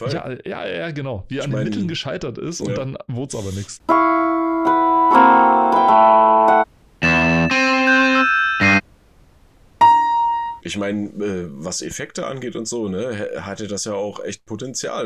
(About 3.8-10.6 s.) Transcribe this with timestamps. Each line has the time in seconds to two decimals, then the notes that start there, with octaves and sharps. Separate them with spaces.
3.89 E4 F5 C#6
4.65 B4 F#5
5.11 A#3 C4 F#4 A4
5.72 B4 G5
5.88 A3
6.48 F#5
7.03 E2 A6 E7
7.51 C4 D#7
7.87 F#6 G6
8.15 E6
8.61 G2 A#6 C7 D#7
9.81 A#5